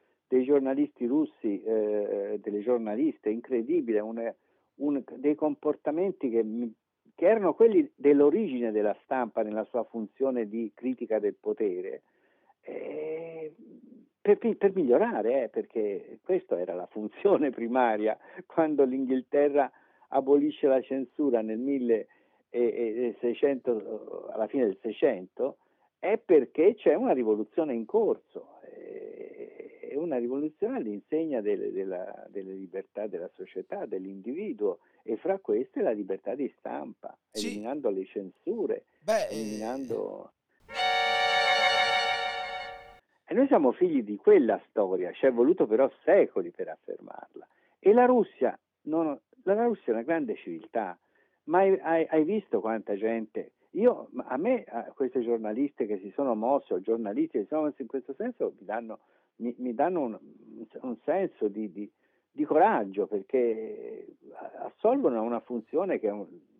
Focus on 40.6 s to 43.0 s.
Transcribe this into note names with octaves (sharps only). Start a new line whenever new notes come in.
A#4 C#5 D5 F#5 G5